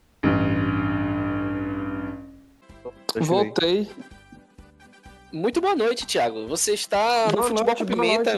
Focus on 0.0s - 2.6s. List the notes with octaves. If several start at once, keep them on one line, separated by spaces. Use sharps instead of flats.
A1 G2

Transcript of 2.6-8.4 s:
Voltei. Muito boa noite, Thiago. Você está boa no Futebol noite, com Pimenta.